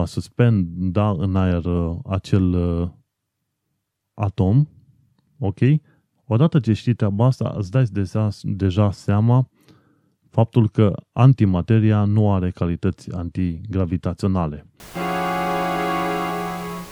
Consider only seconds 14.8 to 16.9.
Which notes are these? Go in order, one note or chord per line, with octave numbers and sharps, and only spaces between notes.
F3 C#4 E4 G4 G#4 C#5 F5 F#5